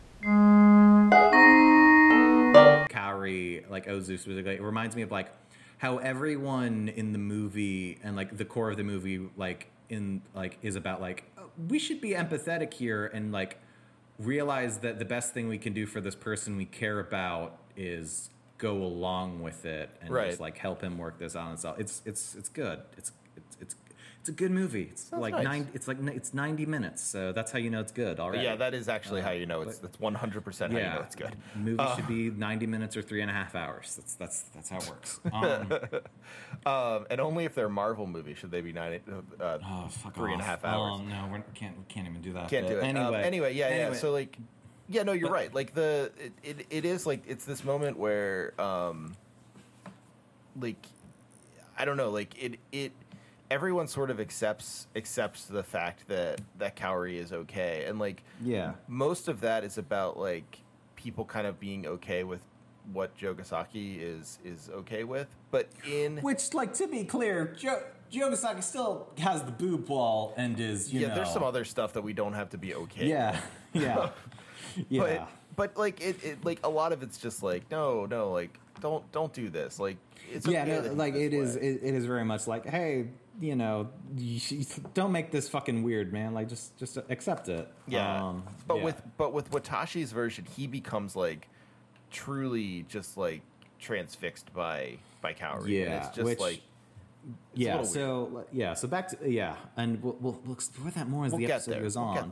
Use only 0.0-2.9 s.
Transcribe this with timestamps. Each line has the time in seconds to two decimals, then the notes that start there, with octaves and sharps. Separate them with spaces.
0.23 G#3 C7
1.12 G#4 E5 F#5 C7
1.32 C4 D#4 C#6 A#6
2.10 B3 A4
2.54 D3 G4 A#4 D5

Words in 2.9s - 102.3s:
Kaori, like Ozu specifically, it reminds me of like how everyone in the movie and like the core of the movie like in like is about like uh, we should be empathetic here and like realize that the best thing we can do for this person we care about is go along with it and Right. just like help him work this out himself. It's it's it's good. It's it's it's it's a good movie. It's Sounds like nice. nine. It's like it's ninety minutes. So that's how you know it's good. All right. yeah that is actually Uh, how you know it's that's 100% how you know it's good Movie Uh, should be ninety minutes or three and a half hours. That's that's that's how it works. Um, um, and only if they're Marvel movies should they be nine uh, oh, fuck three and a half hours Oh no, we're, can't we can't even do that. can't do it Anyway, Um, anyway yeah yeah so like yeah no you're But- right. Like the it, it, it is like it's this moment where um like i don't know like it it everyone sort of accepts accepts the fact that that Kaori is okay. And like yeah. most of that is about like people kind of being okay with what Jogasaki is is okay with. But in Which, like, to be clear, jo- Jogasaki still has the boob wall and is, you yeah know. there's some other stuff that we don't have to be okay Yeah, yeah, yeah. but but like it, it like a lot of it's just like no no like don't don't do this like it's yeah, okay no, like it is. It, it is very much like, hey, you know, you, don't make this fucking weird, man. Like, just just accept it. yeah Um, but yeah. with but with Watashi's version he becomes like truly just like transfixed by by Kaori Yeah, and it's just which- like yeah little so yeah so back to yeah and we'll, we'll, we'll explore that more as We'll the episode there. goes on.